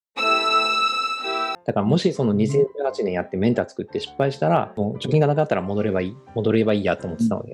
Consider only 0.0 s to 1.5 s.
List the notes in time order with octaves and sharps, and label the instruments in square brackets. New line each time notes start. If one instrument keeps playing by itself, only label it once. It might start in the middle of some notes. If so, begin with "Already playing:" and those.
[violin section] A3 E4 G4 E6
A#3 E4 G4 E6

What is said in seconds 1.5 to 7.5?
だからもしその2018年やってメンター作って失敗したら、もう貯金がなかったら戻ればいい、戻ればいいやと思ってたので。